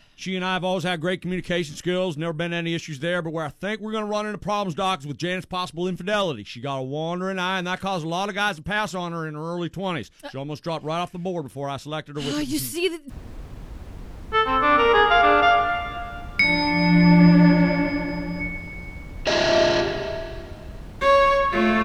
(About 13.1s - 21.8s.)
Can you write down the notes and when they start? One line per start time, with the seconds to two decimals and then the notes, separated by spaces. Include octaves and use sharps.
14.33 A4
14.47 C4
14.61 D4
14.78 A#4
14.94 G#4
15.10 F5
15.23 D4
15.42 F5
16.39 F3 D4 C#7
19.27 F4 G4 G#4 D#5 E5
21.01 C#5
21.51 A3 F4